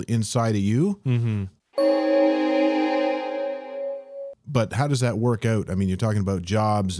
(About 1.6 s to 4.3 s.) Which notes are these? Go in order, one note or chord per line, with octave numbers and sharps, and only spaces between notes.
C4 D#4 G#4 A#4 C#5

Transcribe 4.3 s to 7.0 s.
But how does that work out? I mean, you're talking about jobs